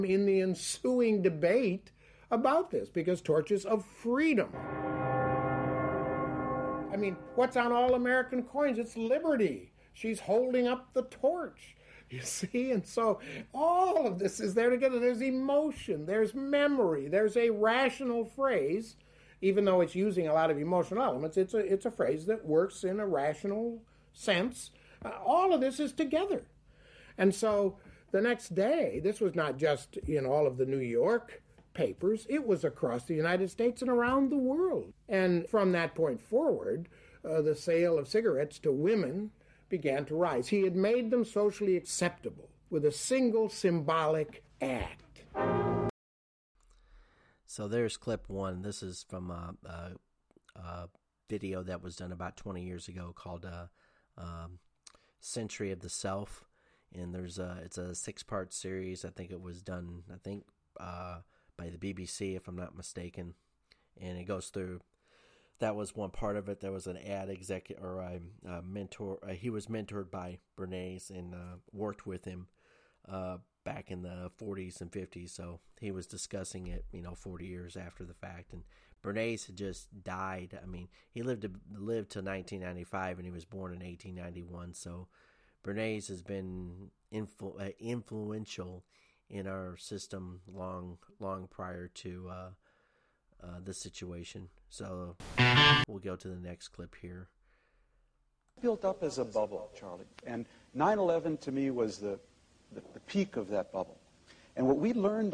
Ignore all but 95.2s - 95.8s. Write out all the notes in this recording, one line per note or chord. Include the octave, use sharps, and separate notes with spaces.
B2
D3